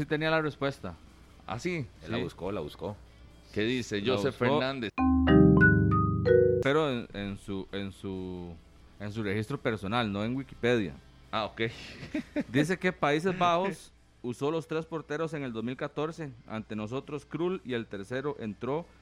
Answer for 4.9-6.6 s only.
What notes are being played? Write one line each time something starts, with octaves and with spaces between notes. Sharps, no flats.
D#2 C4
C3 D#3 F3 G3 D#4 G4
G#2 F#6
D#6
F#4 A#4 B4